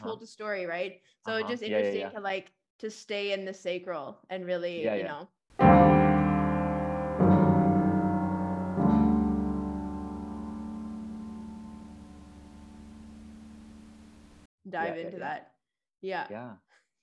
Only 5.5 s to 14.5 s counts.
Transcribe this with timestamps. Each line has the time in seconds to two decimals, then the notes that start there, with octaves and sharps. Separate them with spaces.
5.59 D#2 D3 G3 C4 G4
7.19 G1 F#2 D#3 G3
8.77 D2 D3 G3